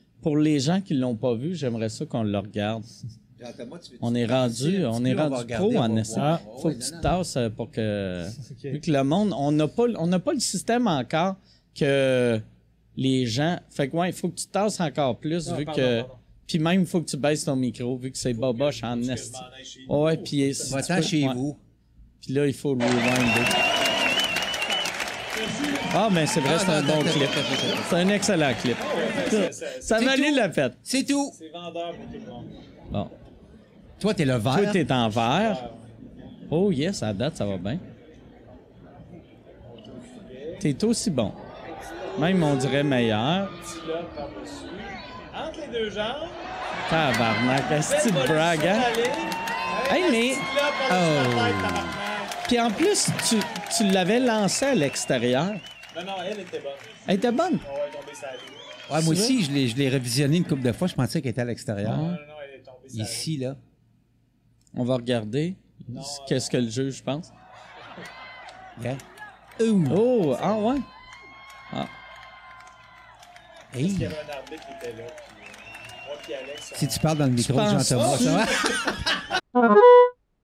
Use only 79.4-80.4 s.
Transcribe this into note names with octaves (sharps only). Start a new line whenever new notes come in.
B3
A#3
G#3
G#4
B4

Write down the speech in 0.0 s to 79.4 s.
pour les gens qui l'ont pas vu. J'aimerais ça qu'on le regarde. On est rendu, on est rendu pro en essai. Ah. Faut que tu tasses euh, pour que. Vu que le monde, on n'a pas, on n'a pas le système encore que les gens. Fait que ouais, il faut que tu tasses encore plus Ah, vu pardon, que. pardon. Puis même, il faut que tu baisses ton micro vu que c'est boboche en esti. Ouais, puis si Va-t'en peux- chez ouais. vous. Puis là, il faut le rewinder. Ah, mais c'est vrai, Ah, c'est un non, bon clip. C'est un excellent clip. Ça C'est valait la fête. C'est tout. C'est vendeur pour tout le monde. Bon. Toi, t'es le vert. Toi, t'es en vert. Oh, yes, à date, ça va bien. T'es aussi bon. Même, on dirait meilleur. Petit par-dessus. Entre les deux jambes. Tabarnak, esti de brag, hein? Hey, mais... Oh. Puis en plus, tu, tu l'avais lancé à l'extérieur. Non, non, elle était bonne. Elle était bonne? On va tomber sa ligne. Ouais, moi aussi, je l'ai, je l'ai revisionné une couple de fois. Je pensais qu'elle était à l'extérieur. Non, non, non, elle est tombée sa Ici, là. On va regarder. Qu'est-ce que le juge pense? OK. Ouh. Oh, ah ouais? Hey. Il y avait un arbitre qui était là. Si tu parles dans le micro de Jean-Thomas, ça va?